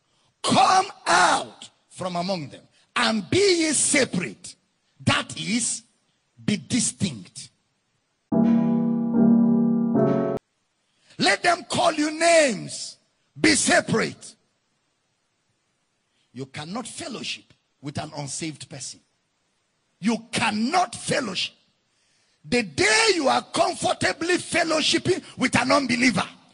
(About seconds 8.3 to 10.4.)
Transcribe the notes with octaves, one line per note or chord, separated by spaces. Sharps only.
E3 G3 A#3
E3 G3 A#3
C#3 F#3 A3